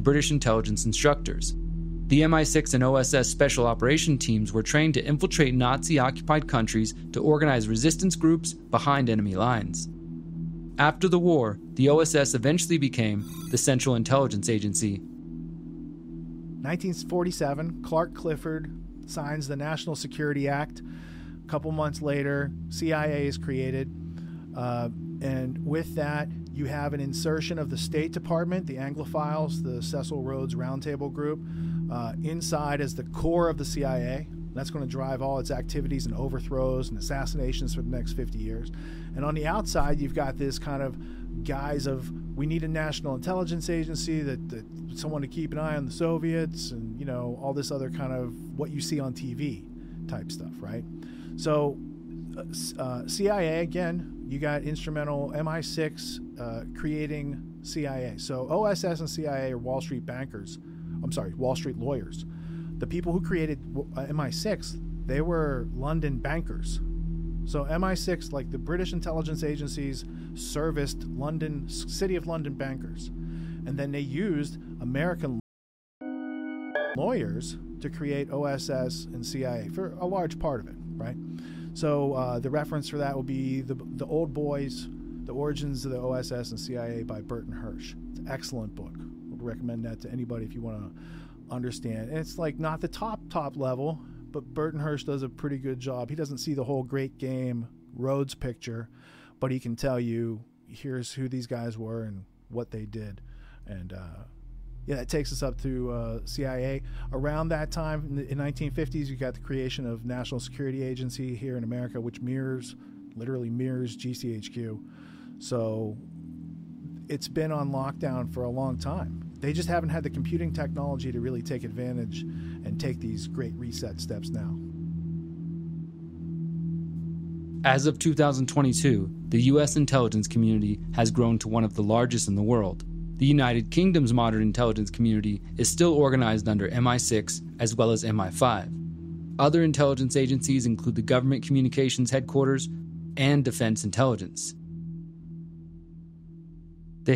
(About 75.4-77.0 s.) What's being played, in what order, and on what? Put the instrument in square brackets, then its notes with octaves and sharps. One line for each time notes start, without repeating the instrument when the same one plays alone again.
[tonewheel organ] C4 D#4 F#5
[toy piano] D5 [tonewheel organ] D6